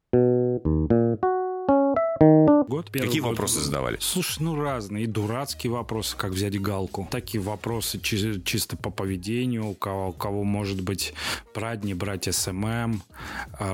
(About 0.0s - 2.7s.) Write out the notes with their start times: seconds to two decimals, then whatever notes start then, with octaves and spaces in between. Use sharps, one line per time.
0.13 B2
0.65 D#2
0.90 A#2
1.23 F#4
1.69 C#4
1.96 E5
2.21 D#3
2.48 D4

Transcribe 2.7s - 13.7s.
год. Первый Какие год... вопросы задавали? Слушай, ну разные. И дурацкие вопросы, как взять галку. Такие вопросы чисто по поведению, у кого, у кого может быть брать, не брать SMM, а